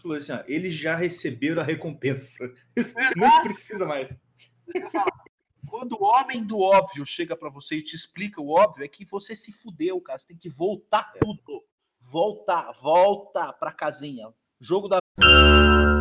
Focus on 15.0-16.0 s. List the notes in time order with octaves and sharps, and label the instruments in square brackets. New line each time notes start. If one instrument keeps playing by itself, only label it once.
[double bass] D2 [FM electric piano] E6 F6 G6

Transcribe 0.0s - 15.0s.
falou assim: ó, eles já receberam a recompensa. Não precisa mais. Quando o homem do óbvio chega para você e te explica o óbvio, é que você se fudeu, cara. Você tem que voltar é. tudo. Voltar, volta pra casinha. Jogo da